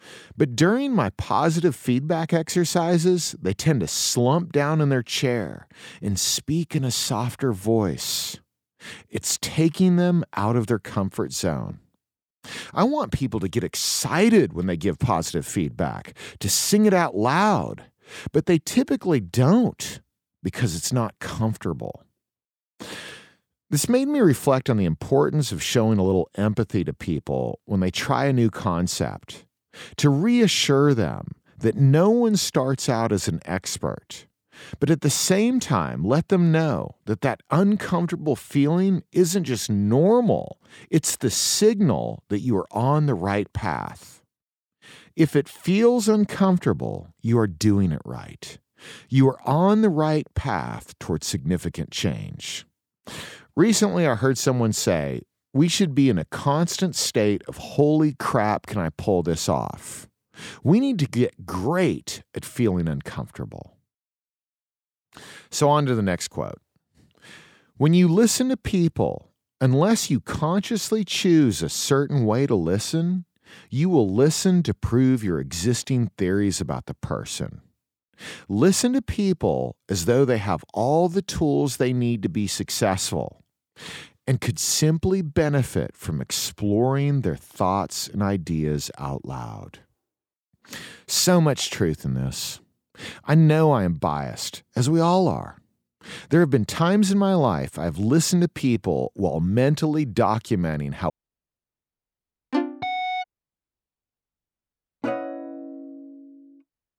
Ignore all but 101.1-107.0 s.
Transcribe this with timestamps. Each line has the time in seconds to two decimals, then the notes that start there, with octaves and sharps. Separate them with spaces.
102.53 C4 D4 F4
102.83 F#5
105.04 C#4 E4 B4 C#5 D#5 F#5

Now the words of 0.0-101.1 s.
But during my positive feedback exercises, they tend to slump down in their chair and speak in a softer voice. It's taking them out of their comfort zone. I want people to get excited when they give positive feedback, to sing it out loud, but they typically don't because it's not comfortable. This made me reflect on the importance of showing a little empathy to people when they try a new concept, to reassure them that no one starts out as an expert, but at the same time, let them know that that uncomfortable feeling isn't just normal, it's the signal that you are on the right path. If it feels uncomfortable, you are doing it right. You are on the right path towards significant change. Recently, I heard someone say, we should be in a constant state of holy crap, can I pull this off? We need to get great at feeling uncomfortable. So, on to the next quote. When you listen to people, unless you consciously choose a certain way to listen, you will listen to prove your existing theories about the person. Listen to people as though they have all the tools they need to be successful and could simply benefit from exploring their thoughts and ideas out loud. So much truth in this. I know I am biased, as we all are. There have been times in my life I've listened to people while mentally documenting how